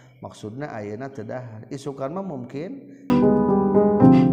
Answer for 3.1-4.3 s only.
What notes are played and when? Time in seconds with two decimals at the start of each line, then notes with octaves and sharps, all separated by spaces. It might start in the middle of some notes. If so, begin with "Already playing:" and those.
Already playing: D#2 D3 G3 B3
3.22 G#3
3.48 G3
3.75 G#3
4.00 D2 C3 F3 C4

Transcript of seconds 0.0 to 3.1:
Maksudna ayeuna teu dahar. Isukan mah mungkin